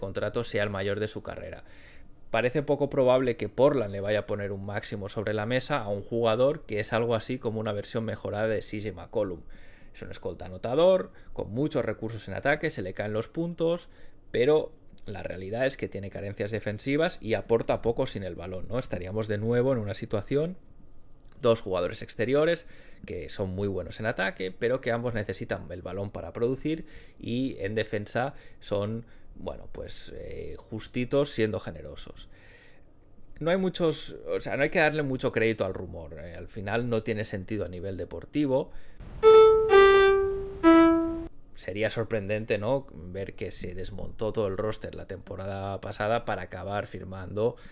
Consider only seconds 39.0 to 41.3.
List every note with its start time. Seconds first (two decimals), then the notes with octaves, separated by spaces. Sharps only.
39.23 A4
39.70 G4
40.64 E4